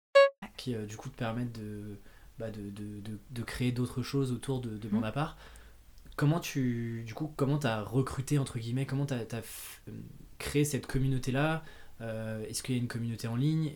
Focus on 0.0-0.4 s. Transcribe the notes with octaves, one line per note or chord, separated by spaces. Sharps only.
C#5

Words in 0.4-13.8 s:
qui du coup te permettent de bah, de, de, de, créer d'autres choses autour de, de mon appart. Comment tu, du coup, comment as recruté, entre guillemets, comment tu as, euh, créé cette communauté-là? Euh, Est-ce qu'il y a une communauté en ligne?